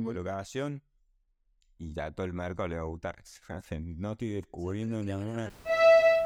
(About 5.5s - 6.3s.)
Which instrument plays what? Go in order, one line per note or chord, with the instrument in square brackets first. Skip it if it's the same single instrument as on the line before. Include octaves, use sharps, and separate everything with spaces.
[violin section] E5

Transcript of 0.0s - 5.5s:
colocación. Y ya todo el mercado le va a gustar. no estoy descubriendo ninguna